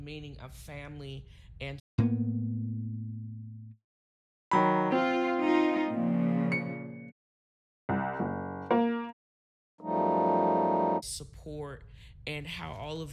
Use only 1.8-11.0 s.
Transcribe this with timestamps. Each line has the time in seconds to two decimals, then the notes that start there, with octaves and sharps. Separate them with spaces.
1.98 A2 A#3 B3
4.51 D#3 F#3 B5
4.92 C4 F4
5.41 D#4 F4
5.90 A#2 C#3 F3
6.52 C#7
7.89 C2
8.19 F#1
8.71 A#3
9.81 F#2 F3 G3 A3 D#4